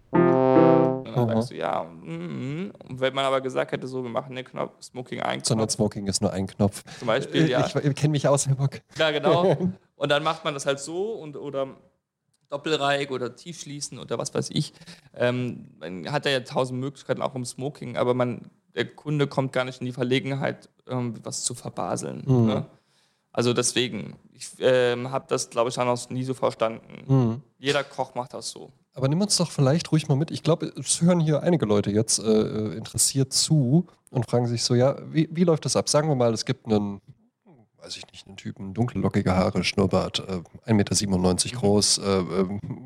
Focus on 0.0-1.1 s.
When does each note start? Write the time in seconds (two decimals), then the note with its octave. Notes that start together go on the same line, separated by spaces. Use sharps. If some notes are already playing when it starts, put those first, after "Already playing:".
0.14 C3 F3
0.55 E3